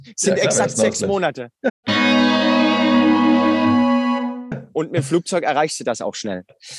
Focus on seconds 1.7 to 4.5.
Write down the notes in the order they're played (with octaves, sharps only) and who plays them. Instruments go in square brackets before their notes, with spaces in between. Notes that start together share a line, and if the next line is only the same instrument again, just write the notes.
[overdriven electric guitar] G#2 [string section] B3 [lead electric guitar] D#4 [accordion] C#5 G#5 B5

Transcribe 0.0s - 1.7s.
Das sind ja, exakt sechs Monate.